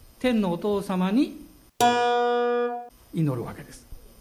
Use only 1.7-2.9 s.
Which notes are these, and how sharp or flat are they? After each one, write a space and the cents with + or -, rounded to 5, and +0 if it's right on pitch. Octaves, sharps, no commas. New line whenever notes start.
B3 -40